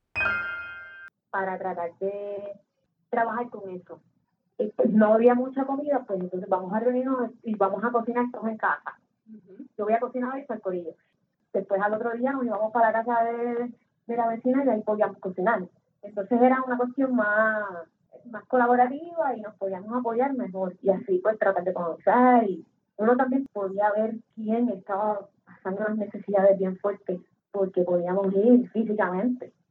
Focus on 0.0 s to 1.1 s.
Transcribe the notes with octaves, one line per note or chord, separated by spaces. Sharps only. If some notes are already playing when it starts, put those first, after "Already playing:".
F6 G6 C7 D#7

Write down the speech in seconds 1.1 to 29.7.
para tratar de trabajar con eso. Y pues no había mucha comida, pues entonces vamos a reunirnos y vamos a cocinar todos en casa. Yo voy a cocinar y el corillo. Después al otro día nos íbamos para la casa de, de la vecina y ahí podíamos cocinar. Entonces era una cuestión más más colaborativa y nos podíamos apoyar mejor y así pues tratar de conocer y uno también podía ver quién estaba pasando las necesidades bien fuertes porque podíamos ir físicamente.